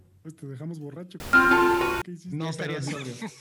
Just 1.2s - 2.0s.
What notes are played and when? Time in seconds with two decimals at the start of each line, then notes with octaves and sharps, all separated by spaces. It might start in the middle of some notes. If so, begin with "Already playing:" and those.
1.33 C4 F4 F6
1.51 F4 A4 A5
1.81 F#4 B4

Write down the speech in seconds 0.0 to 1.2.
Pues, ¿Te dejamos borracho?